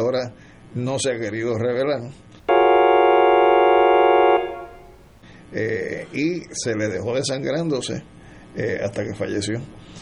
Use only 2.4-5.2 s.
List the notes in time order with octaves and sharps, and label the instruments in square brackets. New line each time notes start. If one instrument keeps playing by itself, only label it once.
[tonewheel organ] F4 F#4 G#4 A#4 C#5 F5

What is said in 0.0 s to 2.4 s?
ahora no se ha querido revelar.